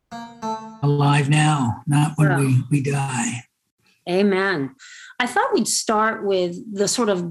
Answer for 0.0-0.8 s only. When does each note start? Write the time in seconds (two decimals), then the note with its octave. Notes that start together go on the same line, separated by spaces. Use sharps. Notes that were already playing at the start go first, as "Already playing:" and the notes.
0.12 A#3
0.42 A3